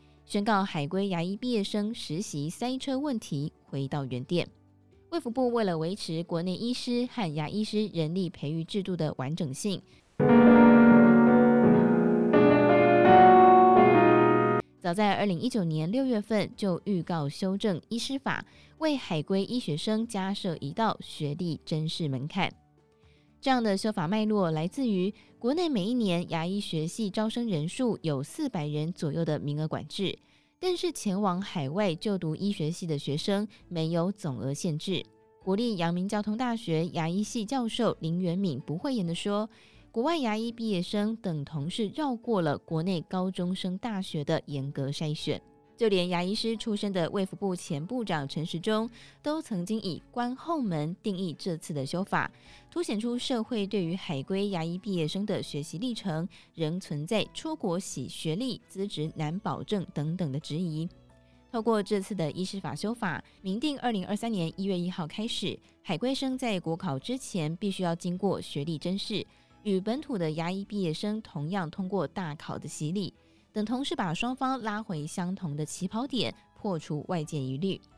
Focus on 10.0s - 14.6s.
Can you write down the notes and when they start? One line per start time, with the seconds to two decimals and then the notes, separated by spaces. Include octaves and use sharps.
10.19 D3 G#3 B3
10.29 A#3
10.37 B3
10.47 D4
10.56 A#3
10.91 D3 F#3
11.27 B3
11.63 A#2 F3 G#3
12.33 B2 G#3 D4
12.51 D4
12.69 F4
13.04 A#2 F#3 F#4
13.76 B2 G#3 F4
13.95 D#4